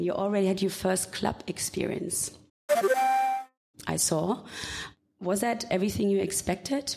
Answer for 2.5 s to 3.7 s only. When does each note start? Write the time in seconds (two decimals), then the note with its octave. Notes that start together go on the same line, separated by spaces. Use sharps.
2.69 D5
2.76 F5
2.82 G4
2.89 C5
2.95 G5